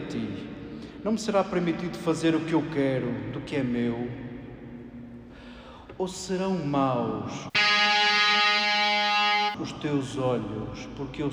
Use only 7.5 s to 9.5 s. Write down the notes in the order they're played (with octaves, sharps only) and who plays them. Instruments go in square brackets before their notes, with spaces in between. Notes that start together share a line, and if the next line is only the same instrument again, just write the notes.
[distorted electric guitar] G#3 G#4